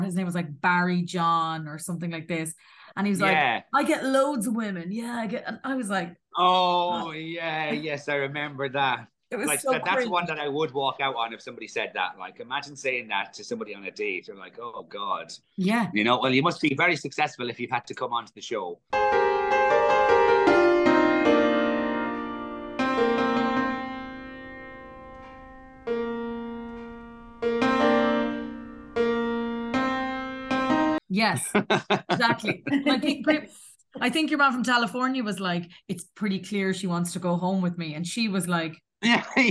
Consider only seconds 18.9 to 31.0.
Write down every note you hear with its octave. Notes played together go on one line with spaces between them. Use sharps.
G#4 C5
G4 A#4
G#4 C5
A#4 D5
G#4 C5
G4 A#4
G4 A#4
D4 F4
C4 D#4
A#3 D4
C4
A#3
C4
C4
C4
A#3
A#3
C4
A#3 D4
A#3
C4
C4
C4 D#4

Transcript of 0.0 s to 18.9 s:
His name was like Barry John or something like this, and he was like, "I get loads of women. Yeah, I get." And I was like, Oh yeah, yes, I remember that. it was Like so that, that's one that I would walk out on if somebody said that. Like, imagine saying that to somebody on a date. You're like, oh god, Yeah. you know. Well, you must be very successful if you've had to come onto the show.